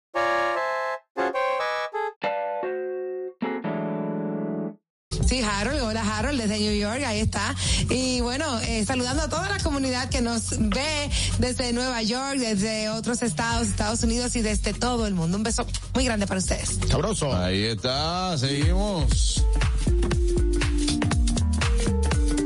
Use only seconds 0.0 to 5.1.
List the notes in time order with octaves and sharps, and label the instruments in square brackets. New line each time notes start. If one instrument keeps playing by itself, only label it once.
[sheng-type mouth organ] F4 C#5 D5 G#5 A#5
C5 E5 G#5 A5
C#4 F4 F#4 G#4 C5 A5
C5 C#5 G5
B4 D#5 G#5 C#6 D6 E6
G#4 A4
[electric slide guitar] B4 D5 F5 A5
F#4 C5
A#3 C4 F#4 G#4 A4
E3 F#3 G#3 A3 D4 E4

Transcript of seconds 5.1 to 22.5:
Sí, Harold, hola Harold, desde New York, ahí está. Y bueno, eh, saludando a toda la comunidad que nos ve desde Nueva York, desde otros estados, Estados Unidos y desde todo el mundo. Un beso muy grande para ustedes. Sabroso. Ahí está, seguimos.